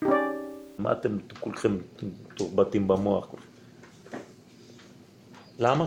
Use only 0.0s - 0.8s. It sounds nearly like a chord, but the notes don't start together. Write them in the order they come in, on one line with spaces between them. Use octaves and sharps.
D#4 G4 C#4 D5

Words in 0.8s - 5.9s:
מה אתם כולכם תורבטים במוח? למה?